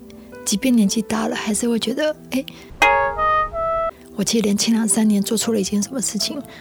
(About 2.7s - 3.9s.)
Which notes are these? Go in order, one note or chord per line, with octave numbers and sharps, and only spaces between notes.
G#4 A#4 C#5
D#5
E5